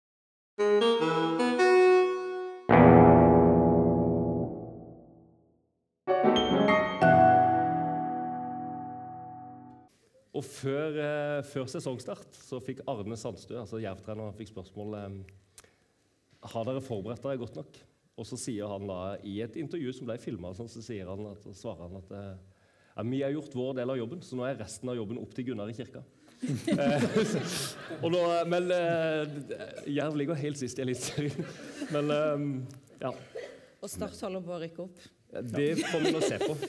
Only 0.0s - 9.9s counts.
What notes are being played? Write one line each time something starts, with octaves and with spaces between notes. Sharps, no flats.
G#3
A#3
E3
B3
F#4
A#1 E2
F#4 C#5 D5 F#5
D#3 A3 B3 F#4 G4 A4
G7
C#3 F#3 G#3 C4 C#4 D#4
D#5 A5 C#6 D#6 A#6 C7
G2 B2 E3 E5 F#5 F#6